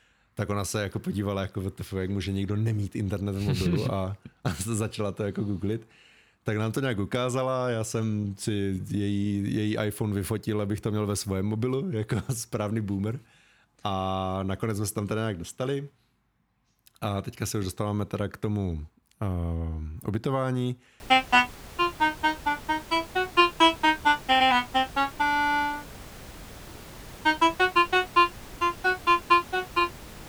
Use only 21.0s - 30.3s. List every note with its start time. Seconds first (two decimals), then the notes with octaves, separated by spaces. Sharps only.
21.10 C4
21.33 B3
21.79 F4
22.01 D#4
22.24 D#4
22.46 D4
22.69 D#4
22.91 E4
23.15 F#4
23.37 F4
23.60 E4
23.83 D#4
24.05 D4
24.29 C4
24.40 C4
24.51 B3
24.74 C4
24.96 C#4
25.20 D4
27.25 D#4
27.41 E4
27.59 F#4
27.76 F4
27.92 F#4
28.16 F4
28.61 F4
28.84 F#4
29.07 F4
29.30 F4
29.52 F#4
29.76 F4